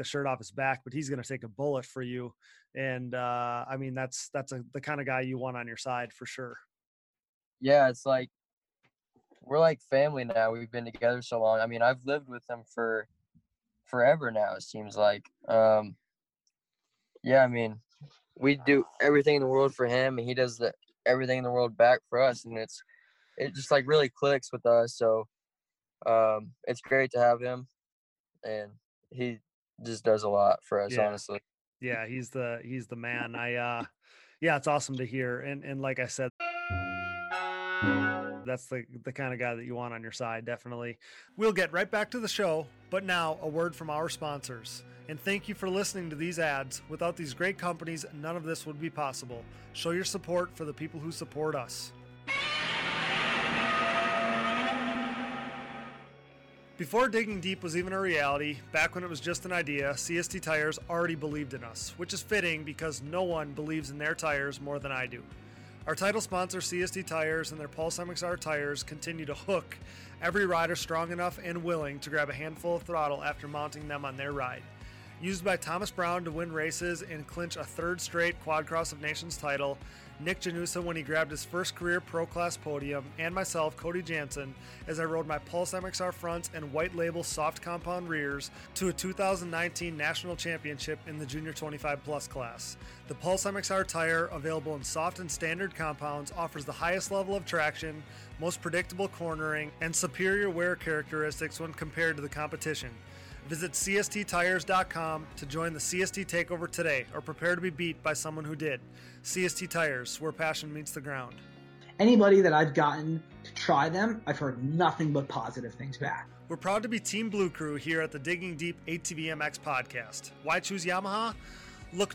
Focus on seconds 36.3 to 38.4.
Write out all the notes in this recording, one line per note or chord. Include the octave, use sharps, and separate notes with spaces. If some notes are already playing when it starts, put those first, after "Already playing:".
F4
F#2
F#3 G#5 E6
G#2 C#4 B4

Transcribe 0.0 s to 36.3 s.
shirt off his back, but he's going to take a bullet for you. And uh, I mean, that's that's a, the kind of guy you want on your side for sure. Yeah, it's like we're like family now. We've been together so long. I mean, I've lived with them for forever now. It seems like. Um, yeah, I mean, we do everything in the world for him, and he does the everything in the world back for us, and it's it just like really clicks with us. So um, it's great to have him, and he just does a lot for us, yeah. honestly. Yeah, he's the he's the man. I uh yeah, it's awesome to hear. And and like I said,